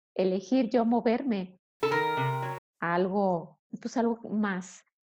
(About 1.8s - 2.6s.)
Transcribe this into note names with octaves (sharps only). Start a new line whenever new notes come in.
A4
D#3 A#4
C3
F#3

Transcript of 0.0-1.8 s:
elegir yo moverme